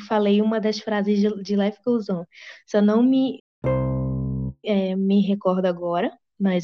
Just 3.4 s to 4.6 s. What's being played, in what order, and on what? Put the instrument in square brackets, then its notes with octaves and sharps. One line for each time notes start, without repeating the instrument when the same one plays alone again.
[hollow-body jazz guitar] C2 C5